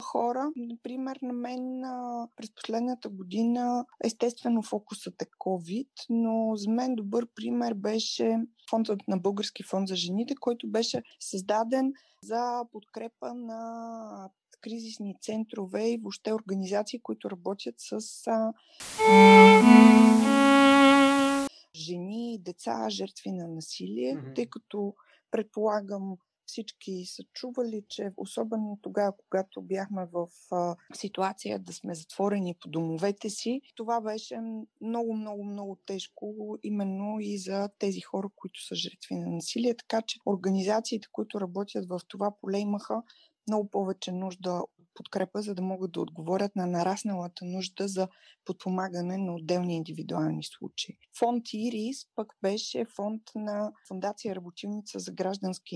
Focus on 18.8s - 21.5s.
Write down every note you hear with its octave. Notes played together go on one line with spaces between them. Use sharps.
G3 A4
A3 B3
C#4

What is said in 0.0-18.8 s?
хора. Например, на мен през последната година естествено фокусът е COVID, но за мен добър пример беше фондът на Български фонд за жените, който беше създаден за подкрепа на кризисни центрове и въобще организации, които работят с а,